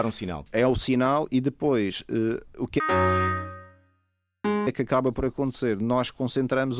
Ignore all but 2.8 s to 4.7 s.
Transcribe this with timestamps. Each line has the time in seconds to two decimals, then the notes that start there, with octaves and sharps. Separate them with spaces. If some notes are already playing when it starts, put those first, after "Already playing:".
Already playing: D#4
2.89 F#2 F#3
4.44 G#3